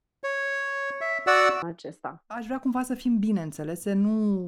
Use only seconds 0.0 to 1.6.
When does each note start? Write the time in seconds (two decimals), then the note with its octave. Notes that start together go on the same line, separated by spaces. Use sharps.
0.24 C#5
1.01 E5
1.27 F#4 D5 F#5 E6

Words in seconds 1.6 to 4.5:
acesta. Aș vrea cumva să fim bine înțelese, nu